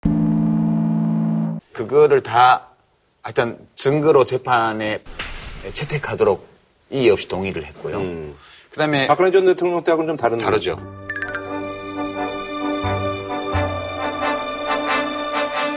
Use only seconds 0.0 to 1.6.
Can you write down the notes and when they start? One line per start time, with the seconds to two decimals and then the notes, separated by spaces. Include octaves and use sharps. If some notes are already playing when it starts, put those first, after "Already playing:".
0.05 E3 A3 D4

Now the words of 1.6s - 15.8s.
그거를 다 하여튼 증거로 재판에 채택하도록 이의 없이 동의를 했고요. 그다음에 음. 박근혜 전 대통령 때하고는 좀 다른 다르죠.